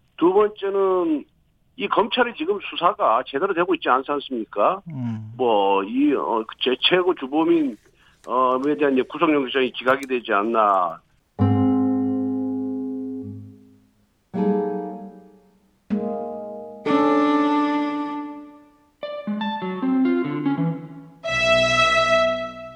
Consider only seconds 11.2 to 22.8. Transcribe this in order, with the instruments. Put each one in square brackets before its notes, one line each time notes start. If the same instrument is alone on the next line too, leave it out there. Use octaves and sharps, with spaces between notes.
[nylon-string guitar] G#2 C4
F#3 G3 A#3 D#4 G#4 A4
[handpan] G#3 A#3
[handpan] C#4 A4 [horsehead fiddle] D4
[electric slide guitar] D5
G#3
A5
F#3
C4
F4
D3
C#4
E3
[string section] B1 E5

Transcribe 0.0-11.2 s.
두 번째는 이 검찰이 지금 수사가 제대로 되고 있지 않지 않습니까? 음. 뭐, 이, 어, 제 최고 주범인, 어, 에 대한 이제 구속영장이 기각이 되지 않나.